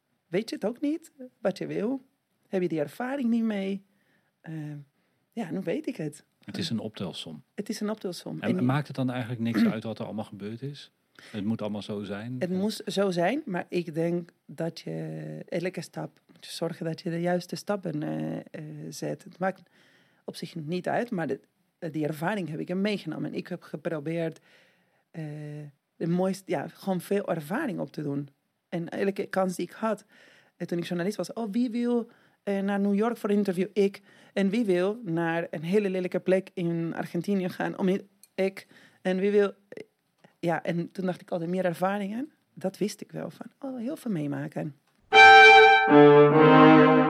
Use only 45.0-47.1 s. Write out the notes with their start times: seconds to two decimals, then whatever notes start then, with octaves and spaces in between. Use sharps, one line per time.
45.13 A4 G5
45.90 D3
46.33 D#3 C4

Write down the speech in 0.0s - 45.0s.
weet je het ook niet wat je wil. Heb je die ervaring niet mee? Eh, ja, nu weet ik het. Het is een optelsom. Het is een optelsom. En, En maakt het dan eigenlijk niks uit wat er allemaal gebeurd is? Het moet allemaal zo zijn? het moest zo zijn, maar ik denk dat je elke stap moet je zorgen dat je de juiste stappen eh, eh, zet. Het maakt op zich niet uit, maar de, die ervaring heb ik meegenomen. Ik heb geprobeerd eh, de mooiste, ja, gewoon veel ervaring op te doen. En elke kans die ik had, toen ik journalist was, oh, wie wil naar New York voor een interview? Ik. En wie wil naar een hele lelijke plek in Argentinië gaan? Om ik. En wie wil... Ja, en toen dacht ik altijd meer ervaringen. Dat wist ik wel van, oh, heel veel meemaken.